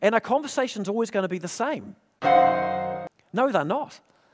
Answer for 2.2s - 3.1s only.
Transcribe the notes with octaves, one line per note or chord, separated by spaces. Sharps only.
F#2 D#3 D#4 C5 F5 F#5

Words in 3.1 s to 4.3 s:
No, they're not.